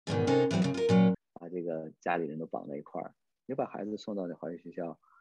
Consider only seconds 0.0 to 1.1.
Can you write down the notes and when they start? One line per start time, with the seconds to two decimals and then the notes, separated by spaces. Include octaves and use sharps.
0.07 E2 G#2 B2 D#3
0.27 C3 C#4 D#4 A4 A#4 C5
0.51 E3 F#3 B3 C4 F#4
0.62 D#2 C#3
0.74 F4 A#4
0.89 A#2 F#3 C#4